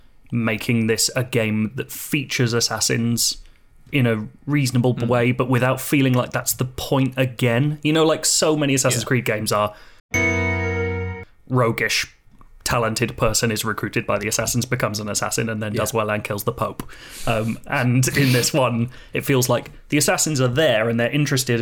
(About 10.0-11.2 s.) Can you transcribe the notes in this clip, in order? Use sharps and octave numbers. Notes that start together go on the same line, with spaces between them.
F#2 B3 E4 A#4 C#7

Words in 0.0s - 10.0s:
making this a game that features assassins in a reasonable Mm. way, but without feeling like that's the point again. You know, like so many Assassin's Yeah. Creed games are